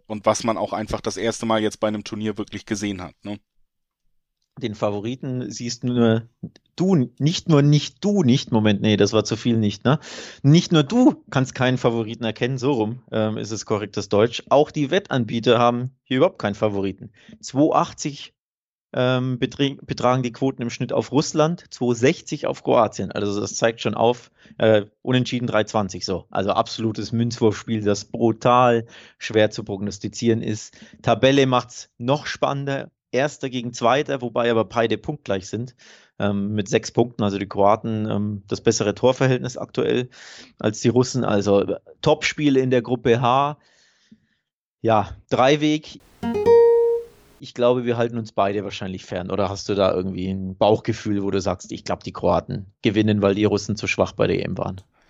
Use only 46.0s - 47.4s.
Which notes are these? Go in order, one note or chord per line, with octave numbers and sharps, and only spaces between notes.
A#3
G#4
A#4